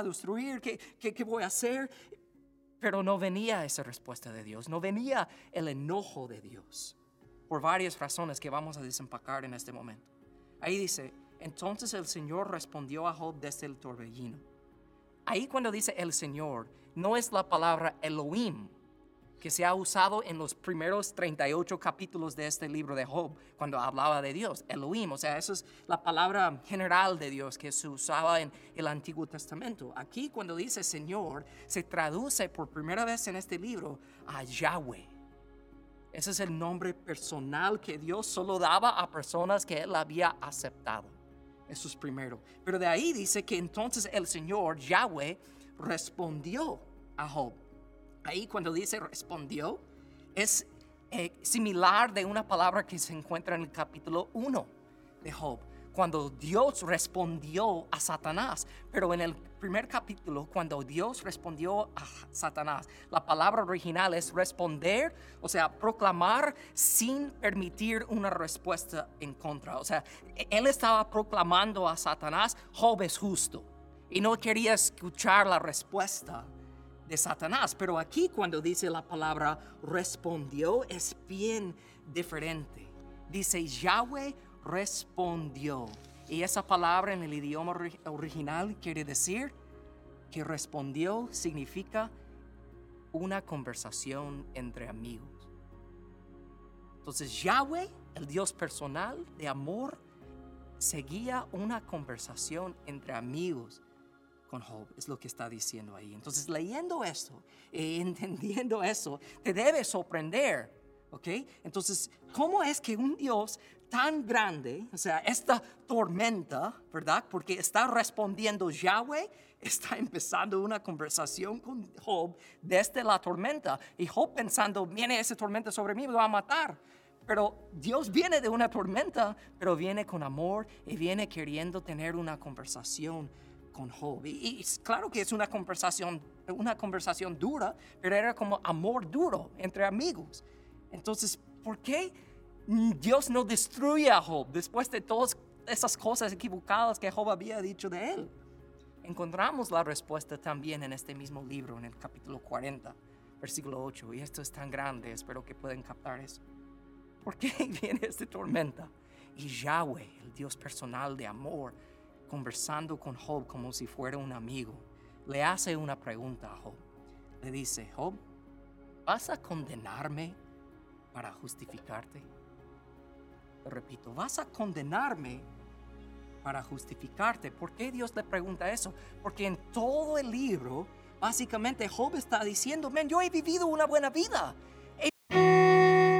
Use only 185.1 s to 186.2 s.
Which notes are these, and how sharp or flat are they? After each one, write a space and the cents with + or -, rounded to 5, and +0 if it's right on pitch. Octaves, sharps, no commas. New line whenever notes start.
E3 +0 F#4 +10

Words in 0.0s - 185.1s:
destruir, ¿qué, qué, qué voy a hacer? Pero no venía esa respuesta de Dios, no venía el enojo de Dios, por varias razones que vamos a desempacar en este momento. Ahí dice, entonces el Señor respondió a Job desde el torbellino. Ahí cuando dice el Señor, no es la palabra Elohim, que se ha usado en los primeros 38 capítulos de este libro de Job, cuando hablaba de Dios, Elohim, o sea, esa es la palabra general de Dios que se usaba en el Antiguo Testamento. Aquí cuando dice Señor, se traduce por primera vez en este libro a Yahweh. Ese es el nombre personal que Dios solo daba a personas que Él había aceptado. Eso es primero. Pero de ahí dice que entonces el Señor, Yahweh, respondió a Job. Ahí cuando dice respondió, es eh, similar de una palabra que se encuentra en el capítulo 1 de Job cuando Dios respondió a Satanás. Pero en el primer capítulo, cuando Dios respondió a Satanás, la palabra original es responder, o sea, proclamar sin permitir una respuesta en contra. O sea, él estaba proclamando a Satanás, Job es justo. Y no quería escuchar la respuesta de Satanás. Pero aquí cuando dice la palabra respondió es bien diferente. Dice Yahweh respondió. Y esa palabra en el idioma original quiere decir que respondió significa una conversación entre amigos. Entonces Yahweh, el Dios personal de amor, seguía una conversación entre amigos con Job, es lo que está diciendo ahí. Entonces leyendo esto e entendiendo eso, te debe sorprender ¿ok? Entonces, ¿cómo es que un Dios tan grande, o sea, esta tormenta, ¿verdad? Porque está respondiendo Yahweh, está empezando una conversación con Job desde la tormenta. Y Job pensando, viene esa tormenta sobre mí, me va a matar. Pero Dios viene de una tormenta, pero viene con amor y viene queriendo tener una conversación con Job. Y, y, claro que es una conversación, una conversación dura, pero era como amor duro entre amigos. Entonces, ¿por qué Dios no destruye a Job después de todas esas cosas equivocadas que Job había dicho de él? Encontramos la respuesta también en este mismo libro, en el capítulo 40, versículo 8. Y esto es tan grande, espero que puedan captar eso. ¿Por qué viene esta tormenta? Y Yahweh, el Dios personal de amor, conversando con Job como si fuera un amigo, le hace una pregunta a Job. Le dice, Job, ¿vas a condenarme para justificarte. repito, vas a condenarme para justificarte. ¿Por qué Dios le pregunta eso? Porque en todo el libro, básicamente Job está diciendo, men, yo he vivido una buena vida, he